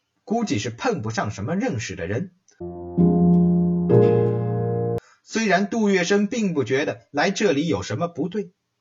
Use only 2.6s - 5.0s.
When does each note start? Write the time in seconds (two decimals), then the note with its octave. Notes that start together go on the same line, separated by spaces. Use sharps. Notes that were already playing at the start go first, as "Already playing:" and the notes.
Already playing: F2 F3
2.98 F2 F3 G#3
3.89 A#2 G#3 G#4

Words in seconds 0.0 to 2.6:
估计是碰不上什么认识的人。